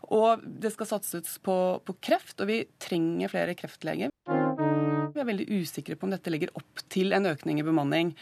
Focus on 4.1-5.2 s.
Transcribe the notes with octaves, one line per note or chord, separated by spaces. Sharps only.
D#3 C4 C#4 F4
D3 D#4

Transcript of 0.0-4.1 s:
Og det skal satses på, på kreft, og vi trenger flere kreftleger.